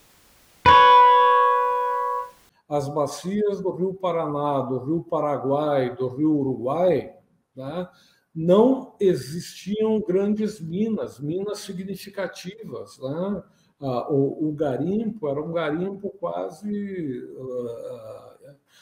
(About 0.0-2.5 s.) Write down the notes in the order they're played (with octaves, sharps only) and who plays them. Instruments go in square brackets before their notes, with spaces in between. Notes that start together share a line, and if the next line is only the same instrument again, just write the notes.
[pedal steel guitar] B4 C#5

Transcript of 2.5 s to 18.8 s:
as bacias do Rio Paraná, do Rio Paraguai, do Rio Uruguai, né, não existiam grandes minas, minas significativas. Né? Ah, o, o, garimpo era um garimpo quase, uh,